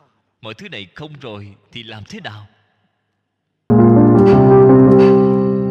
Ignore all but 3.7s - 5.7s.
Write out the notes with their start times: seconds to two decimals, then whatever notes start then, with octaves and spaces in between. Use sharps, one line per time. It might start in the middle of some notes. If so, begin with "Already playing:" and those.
Already playing: A#2 G#3
3.78 F4
3.96 D4
4.15 G3
4.32 C3
4.51 G4
4.69 C4
4.87 G3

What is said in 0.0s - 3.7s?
Mọi thứ này không rồi thì làm thế nào?